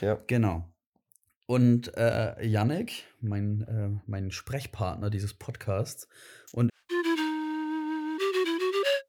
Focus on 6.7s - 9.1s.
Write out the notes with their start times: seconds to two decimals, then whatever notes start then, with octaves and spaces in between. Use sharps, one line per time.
6.90 F4
7.04 E4
7.17 D#4
8.19 G4
8.33 F#4
8.45 E4
8.59 F#4
8.72 G4
8.84 C#5